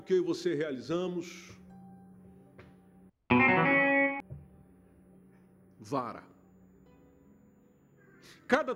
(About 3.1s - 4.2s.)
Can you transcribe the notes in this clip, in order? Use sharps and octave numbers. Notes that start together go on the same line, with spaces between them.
B2
C4
F#3
E3
C#4